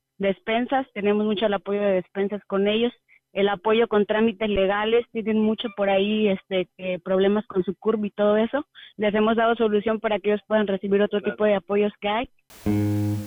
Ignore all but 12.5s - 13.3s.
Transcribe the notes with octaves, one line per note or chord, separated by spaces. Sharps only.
G#2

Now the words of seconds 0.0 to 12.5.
despensas, tenemos mucho el apoyo de despensas con ellos, el apoyo con trámites legales, tienen mucho por ahí este eh, problemas con su curva y todo eso, les hemos dado solución para que ellos puedan recibir otro tipo de apoyos que hay